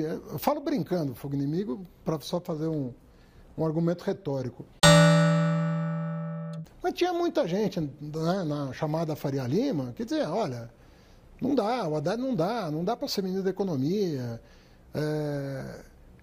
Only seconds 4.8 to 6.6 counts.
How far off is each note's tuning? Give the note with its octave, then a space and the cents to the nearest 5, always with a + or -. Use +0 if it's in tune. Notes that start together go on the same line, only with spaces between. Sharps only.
E3 -15 D4 +0 A#5 +0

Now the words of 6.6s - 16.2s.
Mas tinha muita gente né, na chamada Faria Lima que dizia, olha, não dá, o Haddad não dá, não dá para ser ministro da economia. É,